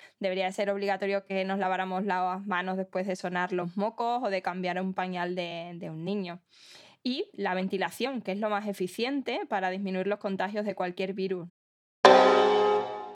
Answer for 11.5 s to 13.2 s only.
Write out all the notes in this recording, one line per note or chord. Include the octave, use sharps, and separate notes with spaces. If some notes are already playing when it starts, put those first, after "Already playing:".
G#2 B2 G3 C4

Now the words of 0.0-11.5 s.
Debería ser obligatorio que nos laváramos las manos después de sonar los mocos o de cambiar un pañal de, de un niño y la ventilación, que es lo más eficiente para disminuir los contagios de cualquier virus,